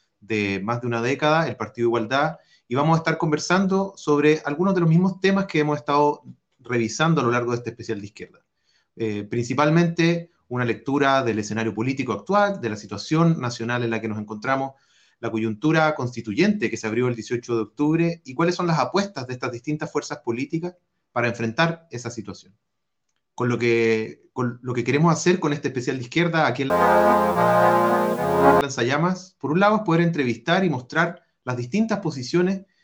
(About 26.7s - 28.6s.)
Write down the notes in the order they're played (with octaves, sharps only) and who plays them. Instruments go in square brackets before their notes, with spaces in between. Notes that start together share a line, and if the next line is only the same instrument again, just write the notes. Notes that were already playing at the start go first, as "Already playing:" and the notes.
Already playing: [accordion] F2 F3 G#3
B3
B3
A#2 F3 G#3 A#3
B3
A#3
B3
F2 C#3 F3 G#3 B3
C#4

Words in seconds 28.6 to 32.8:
Lanzallamas, por un lado es poder entrevistar y mostrar las distintas posiciones